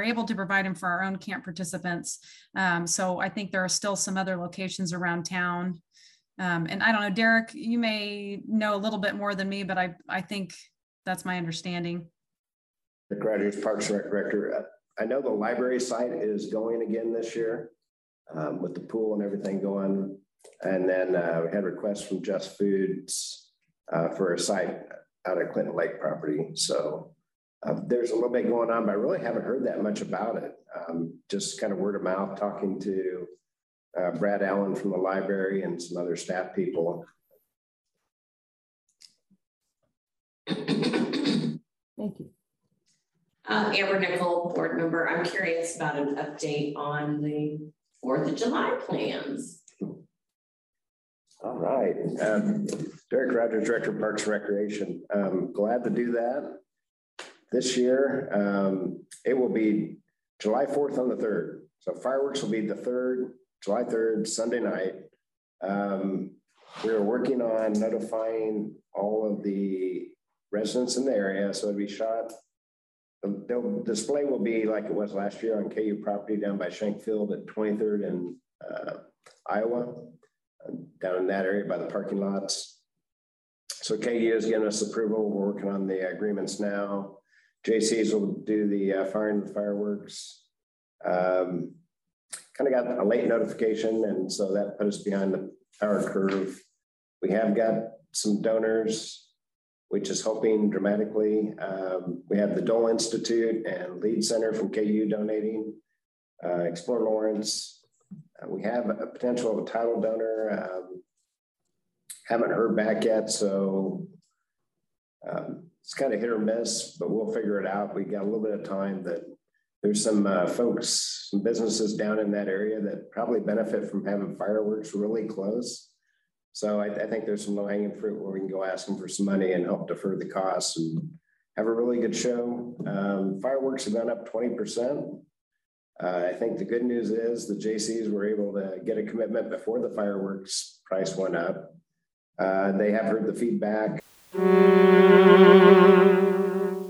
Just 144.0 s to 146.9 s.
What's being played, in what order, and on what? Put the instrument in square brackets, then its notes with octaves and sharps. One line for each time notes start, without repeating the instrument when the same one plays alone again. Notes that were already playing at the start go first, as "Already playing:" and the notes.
[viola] F#3 G3